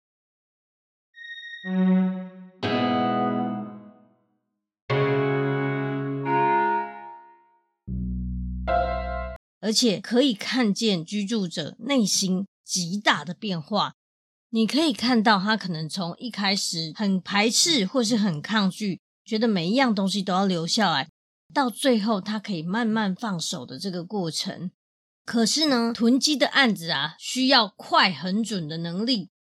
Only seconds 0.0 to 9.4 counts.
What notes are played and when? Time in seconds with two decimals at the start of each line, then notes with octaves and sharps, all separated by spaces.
1.13 A#6
1.63 F#3
2.63 G#2 B2 B3 E4 G#4
4.90 C#3 G#3 E4 F#4
6.26 G#3 F4 A#5
7.88 B1
8.68 C5 E5 F5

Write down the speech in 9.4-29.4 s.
而且可以看见居住者内心。极大的变化，你可以看到他可能从一开始很排斥或是很抗拒，觉得每一样东西都要留下来，到最后他可以慢慢放手的这个过程。可是呢，囤积的案子啊，需要快很准的能力，